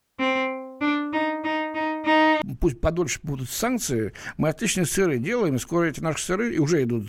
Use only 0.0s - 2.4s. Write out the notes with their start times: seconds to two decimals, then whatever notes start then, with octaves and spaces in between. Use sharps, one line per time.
0.19 C4
0.81 D4
1.13 D#4
1.44 D#4
1.74 D#4
2.06 D#4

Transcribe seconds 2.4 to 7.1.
пусть подольше будут санкции, мы отличные сыры делаем, и скоро эти наши сыры уже идут